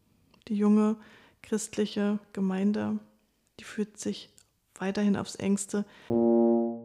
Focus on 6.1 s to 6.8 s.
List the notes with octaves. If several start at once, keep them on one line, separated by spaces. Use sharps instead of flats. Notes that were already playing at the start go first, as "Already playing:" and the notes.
Already playing: A#2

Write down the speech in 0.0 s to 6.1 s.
Die junge christliche Gemeinde, die fühlt sich weiterhin aufs engste